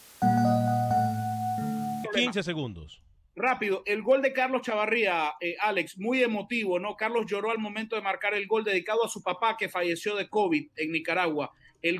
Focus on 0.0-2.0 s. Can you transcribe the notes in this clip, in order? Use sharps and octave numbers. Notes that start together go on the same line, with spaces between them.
A#2 G3 A#3 F#5
F#5
D#5
F#5
A2 A3 F#5
D3 A3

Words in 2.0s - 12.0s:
problema. 15 segundos. Rápido, el gol de Carlos Chavarría, eh, Alex, muy emotivo, ¿no? Carlos lloró al momento de marcar el gol dedicado a su papá que falleció de COVID en Nicaragua. El